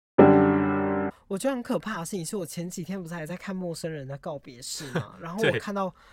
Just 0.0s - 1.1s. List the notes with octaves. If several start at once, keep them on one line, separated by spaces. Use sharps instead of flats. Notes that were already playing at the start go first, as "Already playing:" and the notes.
F#2 D3 G3 D4 G4